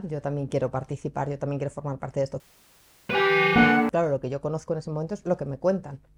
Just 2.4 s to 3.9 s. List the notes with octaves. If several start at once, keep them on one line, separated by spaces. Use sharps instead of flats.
G4 B4 G#5
D3 A#3 D4 F#5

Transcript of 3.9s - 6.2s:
Claro, lo que yo conozco en ese momento es lo que me cuentan.